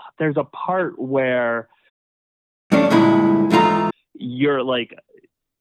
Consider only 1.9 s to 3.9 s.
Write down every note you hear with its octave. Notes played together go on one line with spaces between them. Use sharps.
G2 A3 C#4 D4
D2 G2 A#2 G#3 E4 B5
E2 G#2 A3 F4 A#5